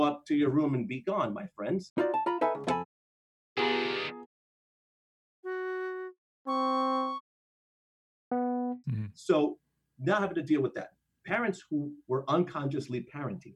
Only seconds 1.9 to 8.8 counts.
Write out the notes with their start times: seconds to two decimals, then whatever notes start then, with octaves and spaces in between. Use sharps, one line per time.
1.98 D#4 F4 F#4 D5
2.14 A5
2.26 F4 A#5 B5
2.41 D#4 A4 B4 E5 G#5
2.55 C#2
2.67 F2 F4 A4 A#4 G#5 B5
3.57 D#3 B3 D4 F4 G4 G#4 A#5
5.44 F#4
6.47 C4 C#6
8.32 B3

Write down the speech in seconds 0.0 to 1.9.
up to your room and be gone, my friends.